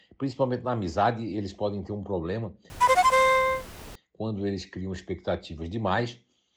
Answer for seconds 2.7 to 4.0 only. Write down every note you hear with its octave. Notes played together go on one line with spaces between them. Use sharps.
B5
C5
F#5
C6
C5